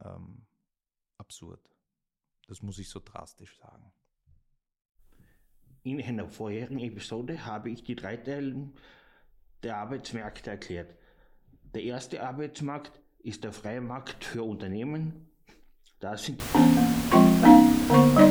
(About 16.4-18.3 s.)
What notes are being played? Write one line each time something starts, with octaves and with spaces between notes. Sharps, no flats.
E3 B3 C#4 D4
A#3
F3 G#3 C4 F4 C#6
A3 B3 C#4 D#4 F5
D3 A#3 B3 C5 C#6
G3 D#4 D5 D#5